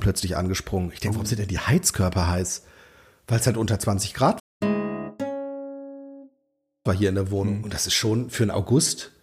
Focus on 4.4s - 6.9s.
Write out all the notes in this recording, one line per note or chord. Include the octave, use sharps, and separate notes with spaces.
D2 G#3 E4 D#5
C#4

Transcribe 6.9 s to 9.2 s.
war hier in der Wohnung. Mhm. Und das ist schon für den August.